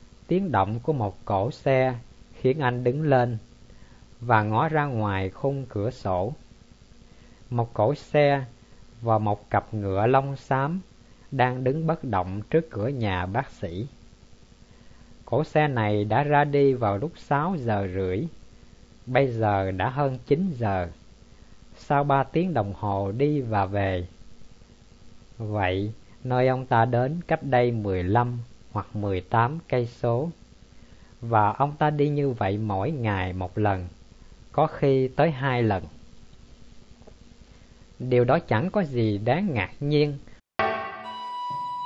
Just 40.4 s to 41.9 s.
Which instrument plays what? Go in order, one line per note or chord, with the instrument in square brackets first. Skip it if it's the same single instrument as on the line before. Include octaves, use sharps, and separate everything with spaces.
[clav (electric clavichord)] A3 F#4 G4
[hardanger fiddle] B5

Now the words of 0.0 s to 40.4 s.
tiếng động của một cổ xe khiến anh đứng lên và ngó ra ngoài khung cửa sổ. Một cổ xe và một cặp ngựa lông xám đang đứng bất động trước cửa nhà bác sĩ. Cổ xe này đã ra đi vào lúc sáu giờ rưỡi, bây giờ đã hơn chín giờ. Sau ba tiếng đồng hồ đi và về. Vậy, nơi ông ta đến cách đây mười lăm hoặc mười tám cây số. Và ông ta đi như vậy mỗi ngày một lần, có khi tới hai lần. Điều đó chẳng có gì đáng ngạc nhiên